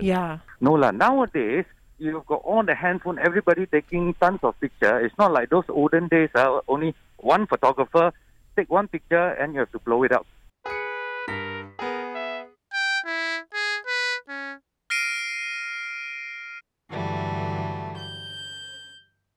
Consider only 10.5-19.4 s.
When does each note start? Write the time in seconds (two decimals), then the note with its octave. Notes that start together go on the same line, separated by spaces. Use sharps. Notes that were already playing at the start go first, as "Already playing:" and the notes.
10.66 G#4 B4 C#7
11.28 G2 A#4 B6
11.79 B3 G#4 A#4
12.15 E5
12.73 G5
13.06 E4
13.54 G#4
13.87 B4
14.29 C#4
14.90 F6 A#6 C7 D7 D#7
16.89 G2 D3 E3 F#3 G3 A3
17.98 G6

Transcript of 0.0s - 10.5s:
yeah. No lah. Nowadays, you've got all the handphone, everybody taking tons of picture. It's not like those olden days. Uh, only one photographer take one picture and you have to blow it up.